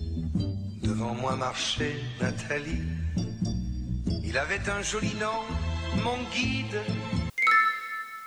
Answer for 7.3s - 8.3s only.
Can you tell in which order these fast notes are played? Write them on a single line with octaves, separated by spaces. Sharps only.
C7 C#7 E6 A6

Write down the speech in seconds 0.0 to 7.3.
Devant moi marchait Nathalie. Il avait un joli nom, mon guide,